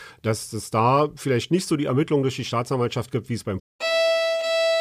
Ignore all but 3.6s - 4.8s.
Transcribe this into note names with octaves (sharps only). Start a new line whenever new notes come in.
E5
E5